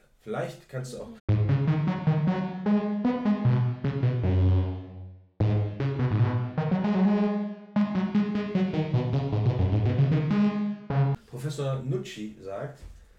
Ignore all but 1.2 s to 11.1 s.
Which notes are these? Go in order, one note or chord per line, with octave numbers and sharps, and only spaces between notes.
G#2
C#3
D#3
F#3
D#3
F#3
G#3
B3
G#3
B2
C#3
B2
F#2
G#2
C#3
B2
G#2
B2
D#3
F#3
G#3
F#3
G#3
G#3
F#3
G#3
G#3
F#3
D#3
B2
C#3
G#2
B2
F#2
G#2
B2
C#3
D#3
G#3
C#3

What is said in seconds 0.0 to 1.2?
Vielleicht kannst du auch.